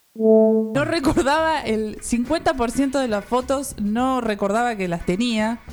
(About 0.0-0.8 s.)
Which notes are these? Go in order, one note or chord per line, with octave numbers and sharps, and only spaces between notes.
A3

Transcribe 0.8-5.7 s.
no recordaba el 50% de las fotos, no recordaba que las tenía.